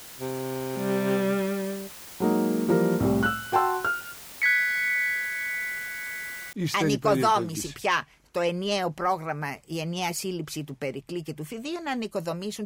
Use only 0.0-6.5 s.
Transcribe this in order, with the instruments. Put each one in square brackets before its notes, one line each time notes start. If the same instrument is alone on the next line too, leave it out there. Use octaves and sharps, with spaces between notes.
[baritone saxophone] C3
[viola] G3
[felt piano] F#3 G#3 A#3 D#4
E3 F3 G3 A#3 A#4
C2 A2 G3
E6 F#6
F#4 G5 A5 C6 E6
F6
[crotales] F#6 G#6 B6 C#7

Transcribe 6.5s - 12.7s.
ανοικοδόμηση πια το ενιαίο πρόγραμμα, η ενιαία σύλληψη του Περικλή και του Φιδίου να ανοικοδομήσουν